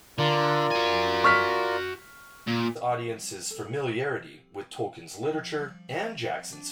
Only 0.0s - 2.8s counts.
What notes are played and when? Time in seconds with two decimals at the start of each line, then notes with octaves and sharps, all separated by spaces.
0.19 D3 F4 A#4 D5
0.71 F#4 G#5
1.24 C#6 F6 B6
2.47 A#2